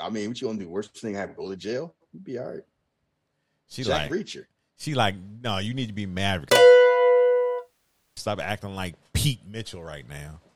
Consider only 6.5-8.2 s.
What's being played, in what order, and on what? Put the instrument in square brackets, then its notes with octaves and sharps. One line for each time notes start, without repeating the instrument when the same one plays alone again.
[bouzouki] B4 F5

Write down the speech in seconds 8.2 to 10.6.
Stop acting like Pete Mitchell right now.